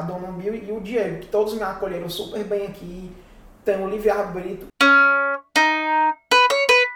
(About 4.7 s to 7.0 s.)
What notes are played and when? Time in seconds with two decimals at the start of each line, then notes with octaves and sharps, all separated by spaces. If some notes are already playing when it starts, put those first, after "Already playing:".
4.81 C#4
5.56 D#4
6.31 B4
6.50 C#5
6.69 B4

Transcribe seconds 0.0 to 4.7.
Dona Bill e o Diego, que todos me acolheram super bem aqui tenho livre-arbítrio